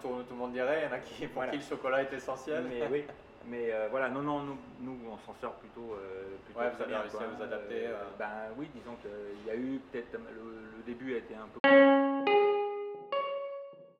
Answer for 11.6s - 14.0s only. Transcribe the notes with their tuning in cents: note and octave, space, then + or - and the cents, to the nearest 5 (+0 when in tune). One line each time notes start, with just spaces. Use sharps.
C#4 -15
G#4 -25
C#5 +10